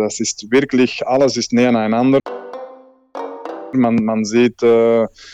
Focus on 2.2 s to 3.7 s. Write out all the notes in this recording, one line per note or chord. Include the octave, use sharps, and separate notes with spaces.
G3 B3
C4
C#4 G4 A#4
E3 G3